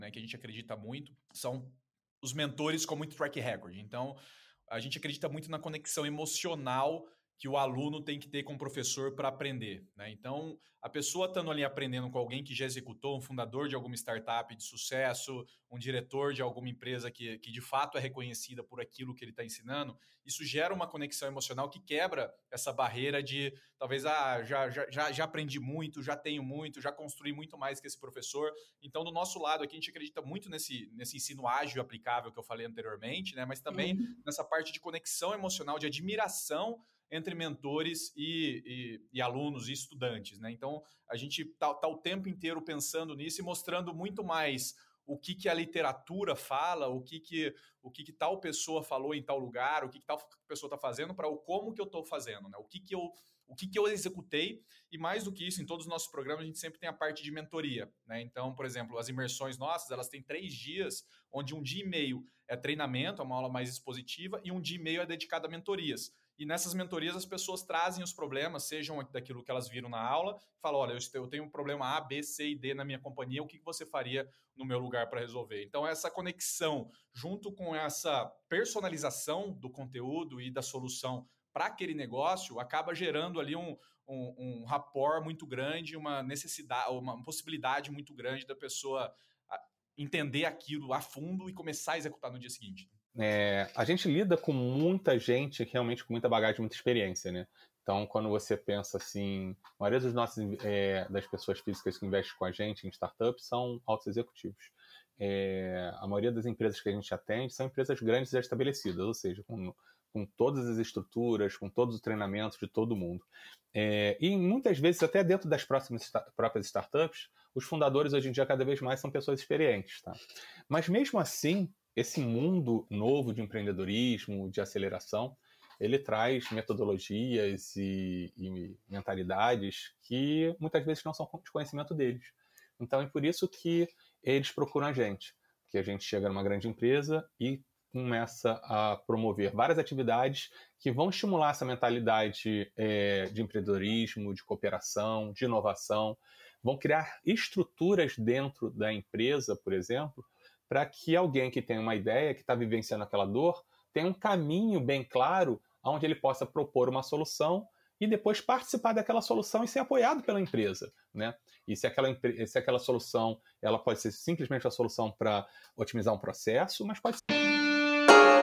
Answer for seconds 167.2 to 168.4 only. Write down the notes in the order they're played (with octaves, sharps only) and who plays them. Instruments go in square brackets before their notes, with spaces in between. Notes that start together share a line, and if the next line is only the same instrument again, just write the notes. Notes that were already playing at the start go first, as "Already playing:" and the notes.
[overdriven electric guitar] D4
[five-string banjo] G#4 A#4 C#5 [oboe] F5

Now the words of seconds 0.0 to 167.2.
né, que a gente acredita muito, são os mentores com muito track record. Então, a gente acredita muito na conexão emocional que o aluno tem que ter com o professor para aprender. Né? Então, a pessoa estando ali aprendendo com alguém que já executou, um fundador de alguma startup de sucesso, um diretor de alguma empresa que, que de fato é reconhecida por aquilo que ele está ensinando, isso gera uma conexão emocional que quebra essa barreira de talvez, ah, já, já, já aprendi muito, já tenho muito, já construí muito mais que esse professor. Então, do nosso lado aqui, a gente acredita muito nesse, nesse ensino ágil aplicável que eu falei anteriormente, né? mas também uhum. nessa parte de conexão emocional, de admiração entre mentores e, e, e, alunos e estudantes. Né? Então, a gente está tá o tempo inteiro pensando nisso e mostrando muito mais o que, que a literatura fala, o que, que, o que, que tal pessoa falou em tal lugar, o que, que tal pessoa está fazendo, para o como que eu estou fazendo, né? o, que, que, eu, o que, que eu executei, e mais do que isso, em todos os nossos programas, a gente sempre tem a parte de mentoria. Né? Então, por exemplo, as imersões nossas, elas têm três dias, onde um dia e meio é treinamento, é uma aula mais expositiva, e um dia e meio é dedicado a mentorias. E nessas mentorias as pessoas trazem os problemas, sejam daquilo que elas viram na aula, falam: olha, eu tenho um problema A, B, C e D na minha companhia, o que você faria no meu lugar para resolver? Então, essa conexão, junto com essa personalização do conteúdo e da solução para aquele negócio, acaba gerando ali um, um, um rapport muito grande, uma necessidade, uma possibilidade muito grande da pessoa entender aquilo a fundo e começar a executar no dia seguinte. É, a gente lida com muita gente realmente com muita bagagem, muita experiência, né? Então, quando você pensa assim, a maioria dos nossos, é, das pessoas físicas que investem com a gente em startups são altos executivos. É, a maioria das empresas que a gente atende são empresas grandes e estabelecidas, ou seja, com, com todas as estruturas, com todos os treinamentos de todo mundo. É, e muitas vezes, até dentro das próximas, próprias startups, os fundadores hoje em dia cada vez mais são pessoas experientes. Tá? Mas mesmo assim, esse mundo novo de empreendedorismo, de aceleração, ele traz metodologias e, e, mentalidades que muitas vezes não são de conhecimento deles. Então é por isso que eles procuram a gente, que a gente chega numa grande empresa e começa a promover várias atividades que vão estimular essa mentalidade é, de empreendedorismo, de cooperação, de inovação, vão criar estruturas dentro da empresa, por exemplo, para que alguém que tem uma ideia, que está vivenciando aquela dor, tenha um caminho bem claro onde ele possa propor uma solução e depois participar daquela solução e ser apoiado pela empresa, né? E se aquela, se aquela solução, ela pode ser simplesmente a solução para otimizar um processo, mas pode